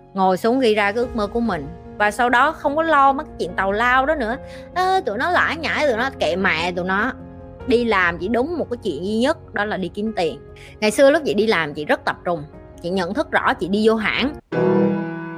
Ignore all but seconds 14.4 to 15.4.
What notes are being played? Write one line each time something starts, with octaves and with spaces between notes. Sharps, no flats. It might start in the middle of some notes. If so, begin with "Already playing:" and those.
C2 B2 E3 F#3 G3